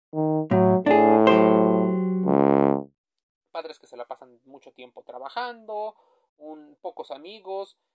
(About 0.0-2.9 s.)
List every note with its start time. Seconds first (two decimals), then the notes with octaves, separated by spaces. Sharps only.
0.14 D#3
0.51 A2 F#3
0.86 A2 D4 G#4
1.27 F#3 G4 C5
2.26 C#2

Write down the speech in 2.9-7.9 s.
Padres que se la pasan mucho tiempo trabajando, un, pocos amigos,